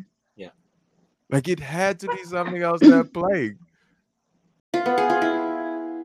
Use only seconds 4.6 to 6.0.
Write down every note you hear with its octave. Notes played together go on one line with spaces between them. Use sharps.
F4
B3
G#4
F4
E4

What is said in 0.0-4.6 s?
Yeah. like it had to be something else at play